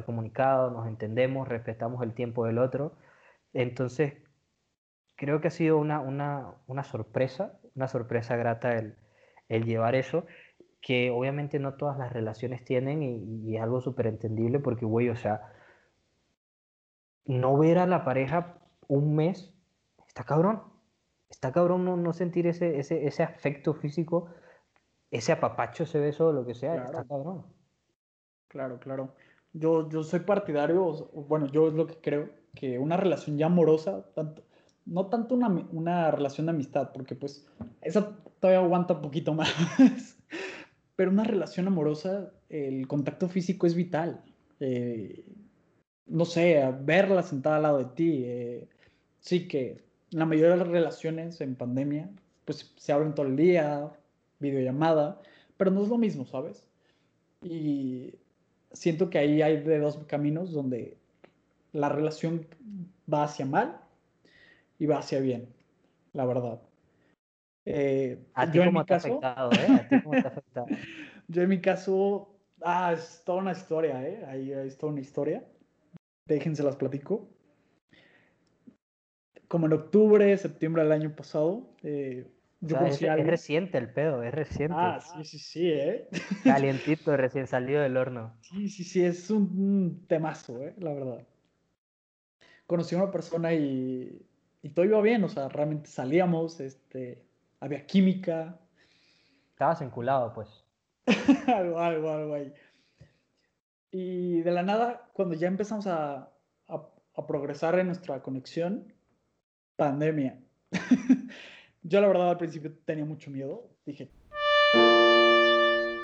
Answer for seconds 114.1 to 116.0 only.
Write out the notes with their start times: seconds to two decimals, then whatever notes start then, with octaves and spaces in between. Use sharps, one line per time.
114.34 D5
114.74 A#3 F4 A4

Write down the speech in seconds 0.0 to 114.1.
comunicados, nos entendemos, respetamos el tiempo del otro. Entonces, creo que ha sido una, una, una sorpresa, una sorpresa grata el, el llevar eso que obviamente no todas las relaciones tienen y, es algo súper entendible porque, güey, o sea, no ver a la pareja un mes, está cabrón. Está cabrón no, sentir ese, ese, ese, afecto físico, ese apapacho, ese beso, lo que sea, está cabrón. Claro, claro. Yo, yo soy partidario, bueno, yo es lo que creo, que una relación ya amorosa, tanto, no tanto una, una relación de amistad, porque pues esa todavía aguanta un poquito más. Pero una relación amorosa, el contacto físico es vital. Eh, no sé, verla sentada al lado de ti. Eh, sí que la mayoría de las relaciones en pandemia, pues se hablan todo el día, videollamada, pero no es lo mismo, ¿sabes? Y siento que ahí hay de dos caminos donde la relación va hacia mal y va hacia bien, la verdad. Eh, ¿A ti cómo te ha afectado, eh? ¿A ti te afectado? yo en mi caso, ah, es toda una historia, ¿eh? Ahí es toda una historia. Déjense las platico. Como en octubre, septiembre del año pasado, eh, yo es, es, reciente el pedo, es reciente. Ah, sí, sí, sí, ¿eh? Calientito, recién salido del horno. Sí, sí, sí, es un, temazo, ¿eh? La verdad. Conocí a una persona y, y todo iba bien, o sea, realmente salíamos, este, había química. Estabas enculado, pues. algo, algo, algo ahí. Y de la nada, cuando ya empezamos a, a, progresar en nuestra conexión, pandemia. Yo la verdad al principio tenía mucho miedo. Dije,